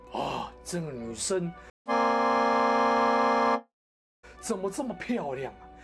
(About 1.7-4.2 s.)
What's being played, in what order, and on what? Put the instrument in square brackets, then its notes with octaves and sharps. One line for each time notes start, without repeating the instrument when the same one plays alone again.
[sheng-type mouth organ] A#3 C4 D5 G#5 C6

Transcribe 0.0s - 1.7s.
啊、哦，这个女生